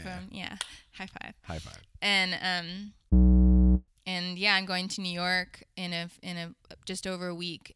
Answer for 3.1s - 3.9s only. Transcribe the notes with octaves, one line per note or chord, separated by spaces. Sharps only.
B1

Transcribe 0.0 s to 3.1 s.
from yeah high five High five. and um